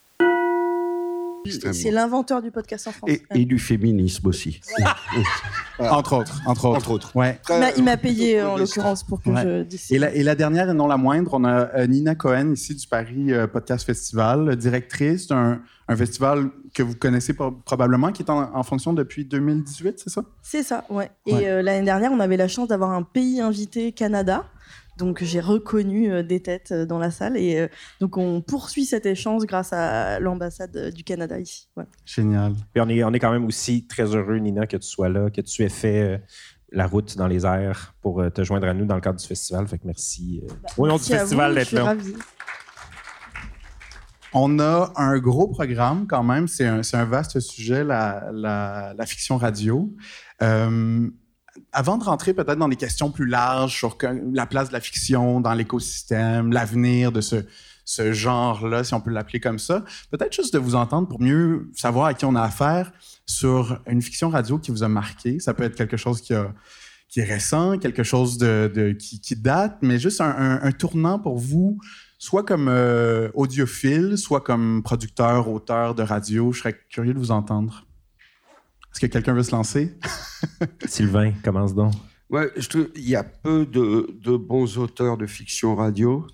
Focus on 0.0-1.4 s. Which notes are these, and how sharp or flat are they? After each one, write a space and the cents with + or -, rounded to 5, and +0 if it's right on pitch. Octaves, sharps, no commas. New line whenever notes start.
F4 +0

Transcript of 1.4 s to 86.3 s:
c'est l'inventeur du podcast en France. Et, du féminisme aussi. entre autres. Entre autres. Entre autres. Ouais. Il m'a payé, en l'occurrence, pour que je dise et la, et la, dernière, et non la moindre, on a euh, Nina Cohen, ici, du Paris euh, Podcast Festival, directrice d'un un festival que vous connaissez probablement, qui est en, fonction depuis 2018, c'est ça? C'est ça, ouais. Et euh, l'année dernière, on avait la chance d'avoir un pays invité, Canada. Donc j'ai reconnu euh, des têtes euh, dans la salle et donc on poursuit cet échange grâce à l'ambassade du Canada ici. Génial. Et on est, on est quand même aussi très heureux, Nina, que tu sois là, que tu aies fait la route dans les airs pour te joindre à nous dans le cadre du festival. Fait que merci. Bah, au nom du festival d'être là. On a un gros programme quand même. C'est un, vaste sujet, la, fiction radio. Euh, avant de rentrer peut-être dans des questions plus larges sur la place de la fiction dans l'écosystème, l'avenir de ce, genre-là, si on peut l'appeler comme ça, peut-être juste de vous entendre pour mieux savoir à qui on a affaire sur une fiction radio qui vous a marqué. Ça peut être quelque chose qui, est récent, quelque chose qui, date, mais juste un tournant pour vous soit comme euh, audiophile, soit comme producteur, auteur de radio. Je serais curieux de vous entendre. Est-ce que quelqu'un veut se lancer? Sylvain, commence donc. Ouais, je trouve il y a peu de, bons auteurs de fiction radio.